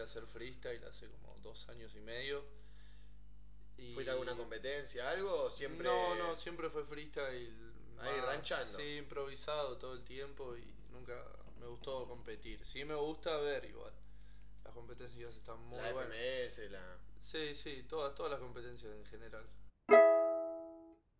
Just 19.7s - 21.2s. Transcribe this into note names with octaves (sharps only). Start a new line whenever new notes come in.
E4 G#4 E5